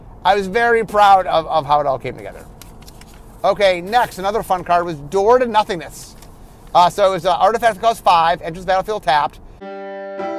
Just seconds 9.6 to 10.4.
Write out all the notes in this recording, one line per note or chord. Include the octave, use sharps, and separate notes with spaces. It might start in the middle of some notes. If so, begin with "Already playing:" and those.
Already playing: G3 D4 G4
G3 E4 G4